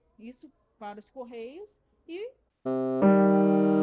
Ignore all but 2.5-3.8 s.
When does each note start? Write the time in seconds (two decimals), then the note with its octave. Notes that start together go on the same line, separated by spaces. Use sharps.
2.66 C3
3.02 D#3 G3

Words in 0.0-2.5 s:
Isso para os Correios e